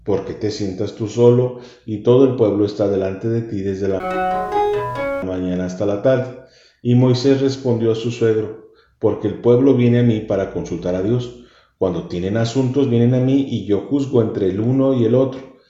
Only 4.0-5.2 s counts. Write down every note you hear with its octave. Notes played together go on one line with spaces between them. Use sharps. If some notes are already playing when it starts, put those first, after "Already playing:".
Already playing: F#3
F#4
G#3
G#4
B2
C#4